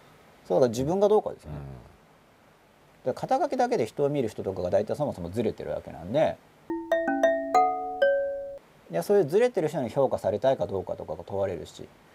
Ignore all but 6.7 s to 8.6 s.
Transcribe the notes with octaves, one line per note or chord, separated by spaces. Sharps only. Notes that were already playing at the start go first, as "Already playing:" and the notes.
Already playing: E4
E5
C#4
E5
A4 F#5
C#5